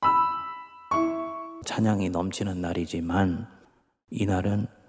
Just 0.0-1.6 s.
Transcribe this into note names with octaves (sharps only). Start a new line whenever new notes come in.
B5 E6
E4 C#6